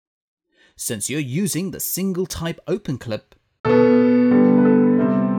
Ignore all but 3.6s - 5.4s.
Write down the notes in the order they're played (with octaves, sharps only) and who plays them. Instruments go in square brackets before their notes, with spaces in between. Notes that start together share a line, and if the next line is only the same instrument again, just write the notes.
[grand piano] B2 B3 A4
D3 G3 B3
B4
A4
C3 G3 C4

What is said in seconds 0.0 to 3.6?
Since you're using the single type open clip